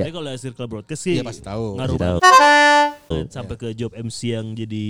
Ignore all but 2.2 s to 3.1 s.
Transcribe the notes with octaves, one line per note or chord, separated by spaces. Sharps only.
F#4
C5
D4